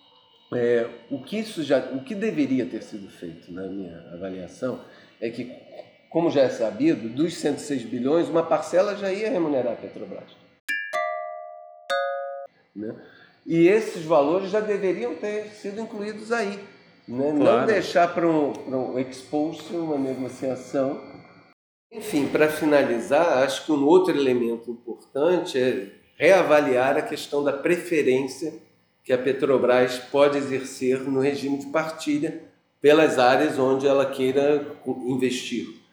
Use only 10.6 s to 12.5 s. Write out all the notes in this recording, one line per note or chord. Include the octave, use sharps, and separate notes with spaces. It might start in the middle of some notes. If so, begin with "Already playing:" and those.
G#6 A6 D7 F7
D#5 F5 D6 B6
C#5 F5 D#6 F#6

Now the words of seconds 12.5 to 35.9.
Né? E esses valores já deveriam ter sido incluídos aí. Né? Claro. Não deixar para um, um expulso, uma negociação Enfim, para finalizar, acho que um outro elemento importante é reavaliar a questão da preferência que a Petrobras pode exercer no regime de partilha pelas áreas onde ela queira investir.